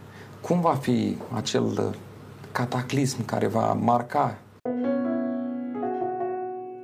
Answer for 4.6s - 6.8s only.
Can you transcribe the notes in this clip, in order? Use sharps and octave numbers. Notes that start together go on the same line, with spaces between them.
B3
C#4
E4
G#4
F#4
F#4
F#4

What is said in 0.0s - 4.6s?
Cum va fi acel cataclism care va marca